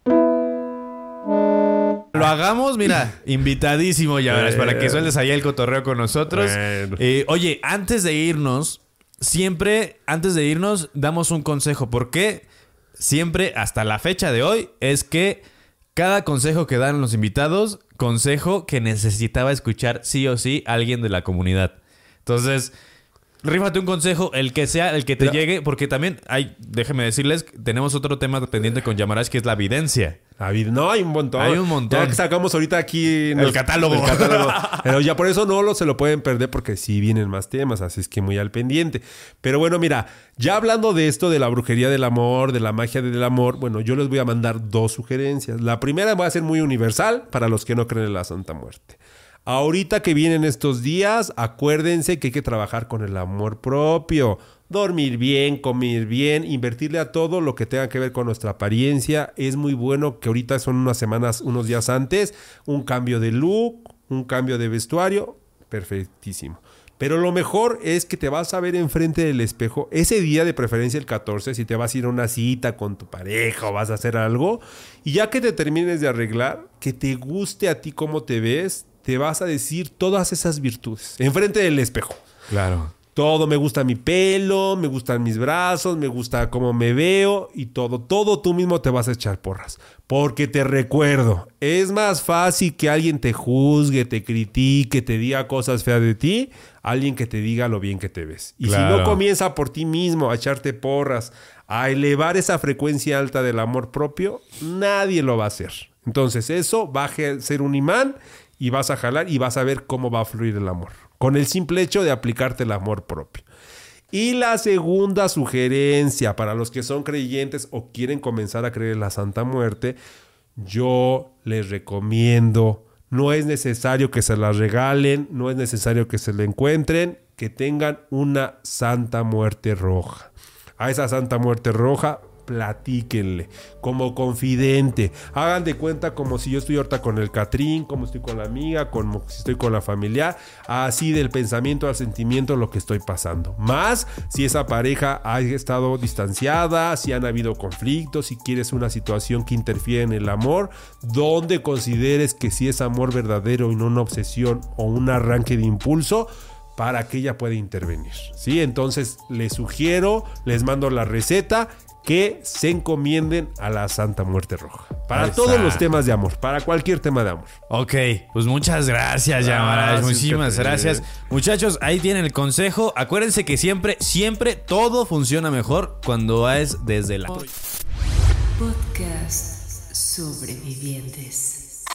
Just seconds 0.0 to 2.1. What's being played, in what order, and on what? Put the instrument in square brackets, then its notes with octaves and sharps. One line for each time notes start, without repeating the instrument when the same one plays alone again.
[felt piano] B3 E4
[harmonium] G#3 D4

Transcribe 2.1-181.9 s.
lo hagamos, mira, invitadísimo ya verás, para que Bueno. sueltes ahí el cotorreo con nosotros. Bueno. Eh, oye, antes de irnos, siempre, antes de irnos, damos un consejo. Porque siempre, hasta la fecha de hoy, es que cada consejo que dan los invitados, consejo que necesitaba escuchar sí o sí alguien de la comunidad. Entonces, rífate un consejo, el que sea, el que te Pero- llegue, porque también hay, déjenme decirles, tenemos otro tema pendiente con Yamarash que es la evidencia. No, hay un montón. Hay un montón. Ya que sacamos ahorita aquí en El catálogo. el catálogo. Pero ya por eso no lo, se lo pueden perder porque sí vienen más temas, así es que muy al pendiente. Pero bueno, mira, ya hablando de esto, de la brujería del amor, de la magia del amor, bueno, yo les voy a mandar dos sugerencias. La primera va a ser muy universal para los que no creen en la Santa Muerte. Ahorita que vienen estos días, acuérdense que hay que trabajar con el amor propio. Dormir bien, comer bien, invertirle a todo lo que tenga que ver con nuestra apariencia. Es muy bueno que ahorita son unas semanas, unos días antes, un cambio de look, un cambio de vestuario. Perfectísimo. Pero lo mejor es que te vas a ver enfrente del espejo ese día de preferencia el 14, si te vas a ir a una cita con tu pareja o vas a hacer algo, y ya que te termines de arreglar, que te guste a ti cómo te ves, te vas a decir todas esas virtudes enfrente del espejo. Claro. Todo, me gusta mi pelo, me gustan mis brazos, me gusta cómo me veo y todo, todo tú mismo te vas a echar porras. Porque te recuerdo, es más fácil que alguien te juzgue, te critique, te diga cosas feas de ti, alguien que te diga lo bien que te ves. Y si no comienza por ti mismo a echarte porras, a elevar esa frecuencia alta del amor propio, nadie lo va a hacer. Entonces eso va a ser un imán y vas a jalar y vas a ver cómo va a fluir el amor. Con el simple hecho de aplicarte el amor propio. Y la segunda sugerencia para los que son creyentes o quieren comenzar a creer en la Santa Muerte, yo les recomiendo, no es necesario que se la regalen, no es necesario que se la encuentren, que tengan una Santa Muerte roja. A esa Santa Muerte roja platíquenle como confidente. Hagan de cuenta como si yo estoy ahorita con el Catrín, como estoy con la amiga, como si estoy con la familia. Así del pensamiento al sentimiento lo que estoy pasando. Más si esa pareja ha estado distanciada, si han habido conflictos, si quieres una situación que interfiere en el amor, donde consideres que si es amor verdadero y no una obsesión o un arranque de impulso, para que ella pueda intervenir. ¿sí? Entonces les sugiero, les mando la receta que se encomienden a la Santa Muerte Roja. Para todos los temas de amor, para cualquier tema de amor. Ok, pues muchas gracias, Yamaraj. Muchísimas gracias. Muchachos, ahí tienen el consejo. Acuérdense que siempre, siempre todo funciona mejor cuando es desde la... Podcast Sobrevivientes.